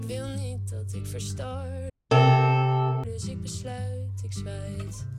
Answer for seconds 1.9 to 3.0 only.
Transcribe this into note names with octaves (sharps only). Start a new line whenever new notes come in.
C3 A4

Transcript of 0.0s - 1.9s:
wil niet dat ik verstar,